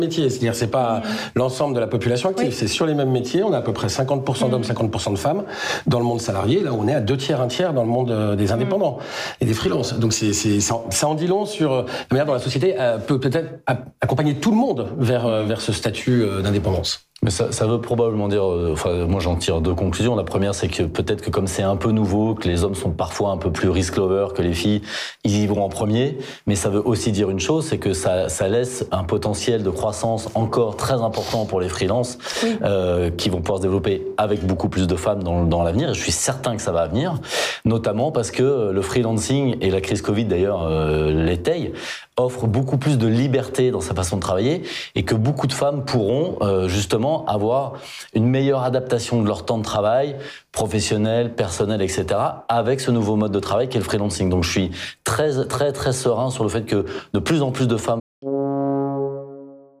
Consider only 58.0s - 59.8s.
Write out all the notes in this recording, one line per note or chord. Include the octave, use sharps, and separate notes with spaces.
C#3